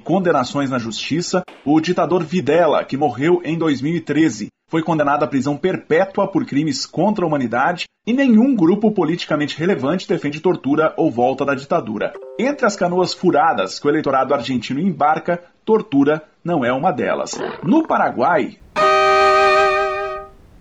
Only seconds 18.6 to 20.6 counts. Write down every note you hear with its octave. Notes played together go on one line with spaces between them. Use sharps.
G4 D#5